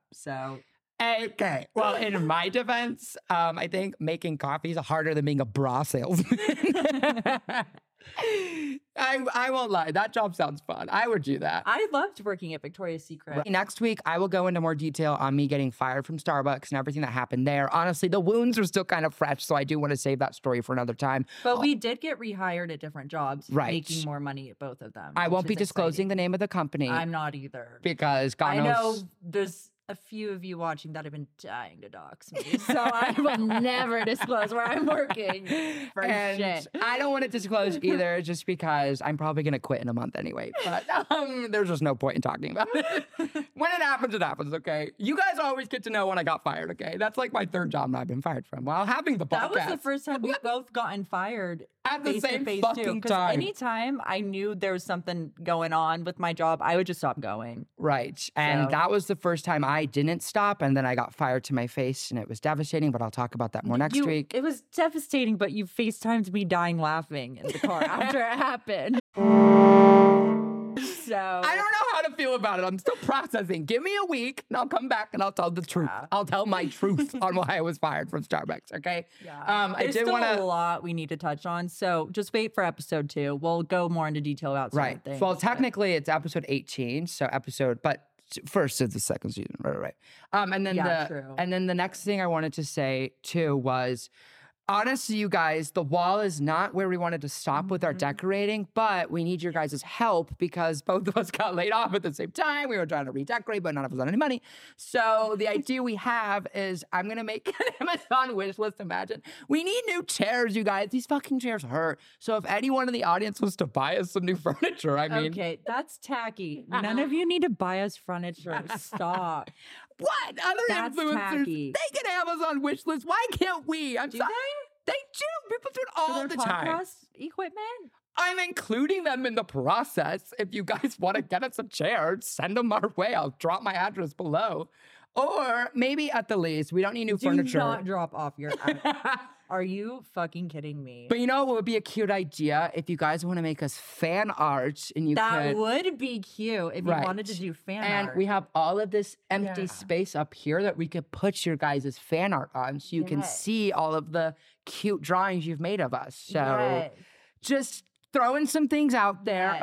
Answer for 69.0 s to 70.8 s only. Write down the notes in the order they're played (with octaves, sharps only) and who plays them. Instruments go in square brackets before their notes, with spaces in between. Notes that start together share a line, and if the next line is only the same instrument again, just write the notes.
[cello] D#3 A3 [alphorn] G3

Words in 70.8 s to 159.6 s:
So I don't know how to feel about it. I'm still processing. Give me a week and I'll come back and I'll tell the truth. I'll tell my truth on why I was fired from Starbucks. Okay. Yeah. Um, I did want a lot we need to touch on. So just wait for episode two. We'll go more into detail about Right. things. Well, but- technically it's episode 18. So episode, but first of the second season. Right. Right. right. Um, and then Yeah, the true. and then the next thing I wanted to say too was. Honestly, you guys, the wall is not where we wanted to stop with our Mm-hmm. decorating, but we need your guys' help because both of us got laid off at the same time. We were trying to redecorate, but none of us had any money. So the idea we have is I'm gonna make an Amazon wish list. Imagine we need new chairs, you guys. These fucking chairs hurt. So if anyone in the audience was to buy us some new furniture, I mean, Okay, that's tacky. None of you need to buy us furniture. Stop. What other That's influencers? tacky. They get Amazon wish lists. Why can't we? I'm Do sorry. they? They do. People do it For all the time. podcast equipment? I'm including them in the process. If you guys want to get us a chair, send them our way. I'll drop my address below. Or maybe at the least, we don't need new Do furniture. Do not drop off your. Are you fucking kidding me? but you know what would be a cute idea if you guys want to make us fan art and you that could would be cute if you wanted to do fan art. and art. we have all of this empty Yeah. space up here that we could put your guys' fan art on so you can see all of the cute drawings you've made of us. So Yes. just throwing some things out there, Yes.